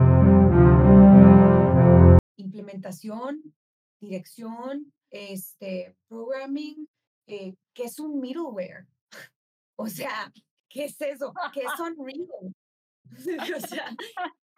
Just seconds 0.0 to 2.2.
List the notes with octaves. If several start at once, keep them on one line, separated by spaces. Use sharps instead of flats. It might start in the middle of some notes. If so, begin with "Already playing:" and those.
Already playing: F2 C3
G3
D2 C3 F3
G3
F2 C3
F2 C3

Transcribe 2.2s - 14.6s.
implementación, dirección, este, programming, eh, ¿qué es un middleware? O sea, ¿qué es eso? ¿Qué es Unreal? o sea,